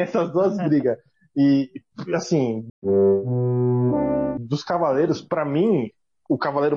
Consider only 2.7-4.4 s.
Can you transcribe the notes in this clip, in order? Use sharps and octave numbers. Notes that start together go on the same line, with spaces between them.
G2
B2
C#2 C4 D4